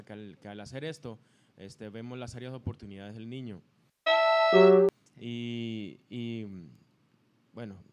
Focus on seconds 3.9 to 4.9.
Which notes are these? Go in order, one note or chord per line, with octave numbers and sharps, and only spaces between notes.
E5 A5
F#3 G4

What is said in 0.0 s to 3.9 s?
Que al, que al hacer esto este, vemos las áreas de oportunidades del niño.